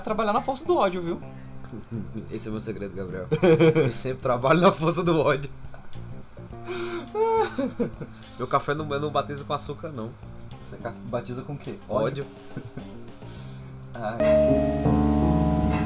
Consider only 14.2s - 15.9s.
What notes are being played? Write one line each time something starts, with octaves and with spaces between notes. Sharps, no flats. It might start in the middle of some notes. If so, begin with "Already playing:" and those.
Already playing: D2 D#5
C#3
D2
E3
G#2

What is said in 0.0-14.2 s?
trabalhar na força do ódio, viu? Esse é o meu segredo, Gabriel. Eu sempre trabalho na força do ódio. Meu café não, eu não batizo com açúcar, não. Você batiza com o quê? Ódio. Ah,